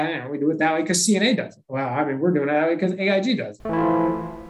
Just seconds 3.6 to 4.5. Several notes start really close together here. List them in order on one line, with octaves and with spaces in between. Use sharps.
A3 E3 E4 F4 F3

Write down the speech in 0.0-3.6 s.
don't know, we do it that way because cna does it. Well i mean we're doing it that way because aig does